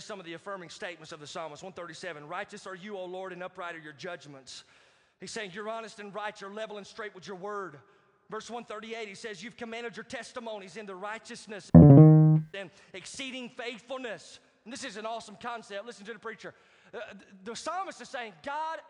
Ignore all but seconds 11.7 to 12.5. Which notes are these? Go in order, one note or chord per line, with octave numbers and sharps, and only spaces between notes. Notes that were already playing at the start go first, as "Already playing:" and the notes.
E2
D3
C#3
D#3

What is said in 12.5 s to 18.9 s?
and exceeding faithfulness. And this is an awesome concept. Listen to the preacher. Uh, the psalmist is saying, God,